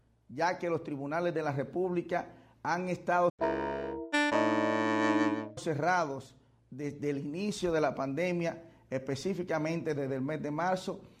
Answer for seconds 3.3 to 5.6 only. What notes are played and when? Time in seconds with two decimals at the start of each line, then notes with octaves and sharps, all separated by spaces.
3.41 C#2 E4 A#4
4.13 D4
4.32 A2 D4 D#4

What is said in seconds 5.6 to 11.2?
cerrados desde el inicio de la pandemia, específicamente desde el mes de marzo